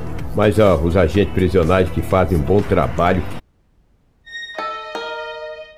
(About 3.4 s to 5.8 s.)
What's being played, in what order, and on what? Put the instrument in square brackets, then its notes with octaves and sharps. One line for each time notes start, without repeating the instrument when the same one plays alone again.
[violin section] A#6
[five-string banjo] A4 [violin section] D#5
[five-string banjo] A#4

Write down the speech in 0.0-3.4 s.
Mas ó, os agentes prisionais que fazem um bom trabalho,